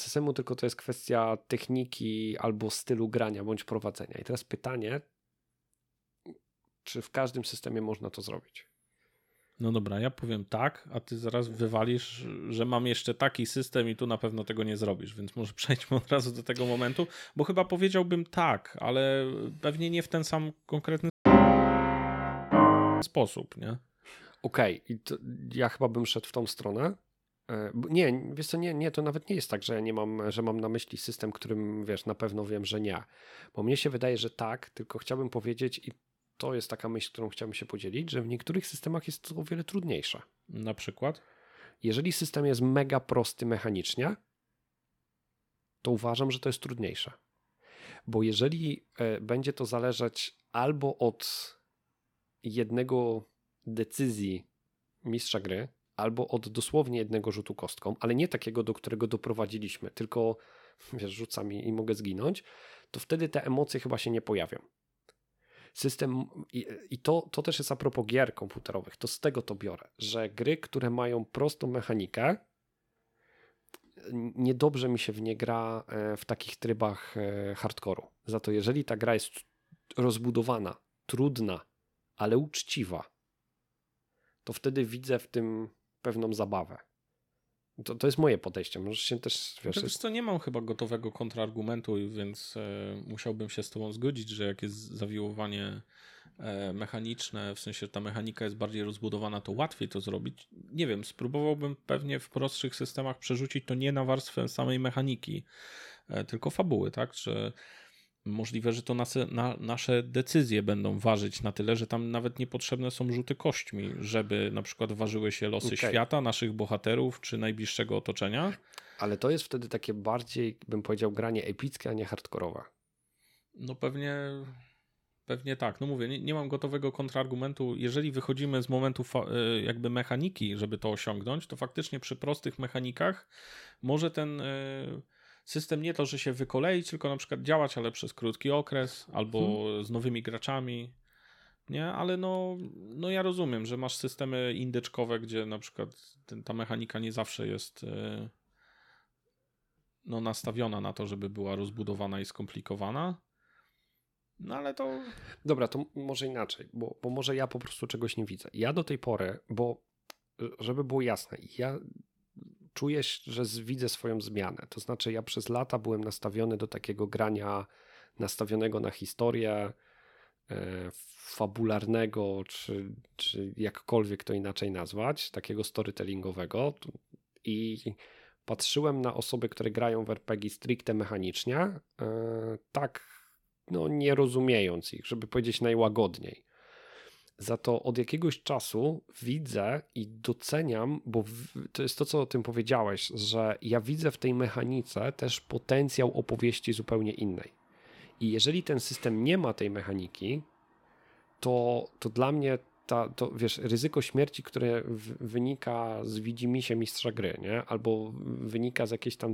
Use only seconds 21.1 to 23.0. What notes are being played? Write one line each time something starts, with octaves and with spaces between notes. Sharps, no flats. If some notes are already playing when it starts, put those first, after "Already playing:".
C#2 C#3 G3 C4
G#1 G#2 D#3 G#3 C#4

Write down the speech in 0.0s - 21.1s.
systemu, tylko to jest kwestia techniki albo stylu grania bądź prowadzenia. I teraz pytanie, czy w każdym systemie można to zrobić? No dobra, ja powiem tak, a ty zaraz wywalisz, że mam jeszcze taki system i tu na pewno tego nie zrobisz, więc może przejdźmy od razu do tego momentu, bo chyba powiedziałbym tak, ale pewnie nie w ten sam konkretny